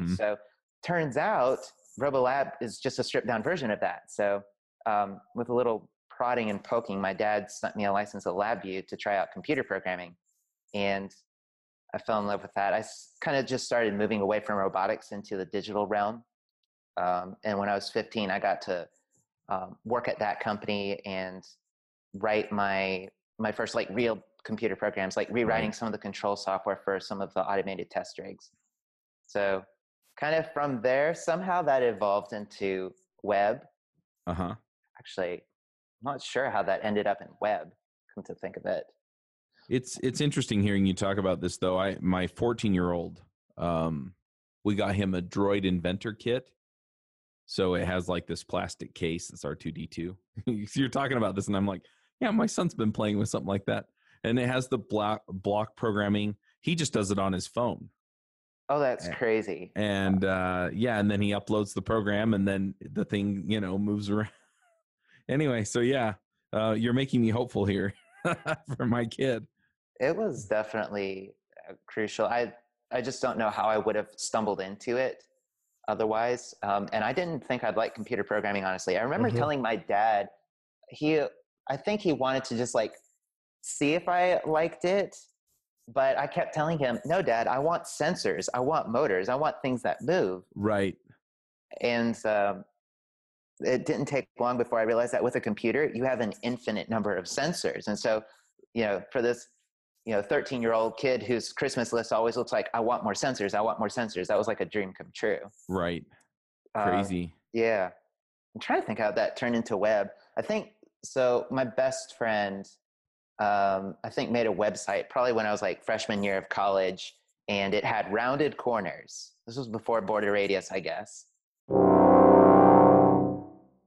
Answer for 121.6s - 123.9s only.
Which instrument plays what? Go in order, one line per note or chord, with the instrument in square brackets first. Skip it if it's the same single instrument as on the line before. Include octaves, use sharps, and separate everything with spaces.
[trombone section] C2 G2 C3 F#3